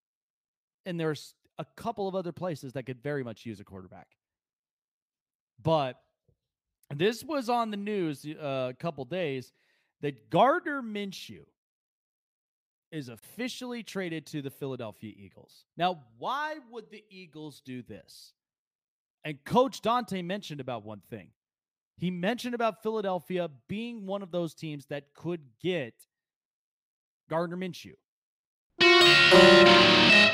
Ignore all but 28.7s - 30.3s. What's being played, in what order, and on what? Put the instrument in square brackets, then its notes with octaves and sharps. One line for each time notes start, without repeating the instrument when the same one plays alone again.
[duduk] F4 [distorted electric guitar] F#4
[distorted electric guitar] D#5 F5 [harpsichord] C#6
[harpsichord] F#3 G3 [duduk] F4
[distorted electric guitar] A#2 D#3
[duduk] G#3 [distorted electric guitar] D#5 E5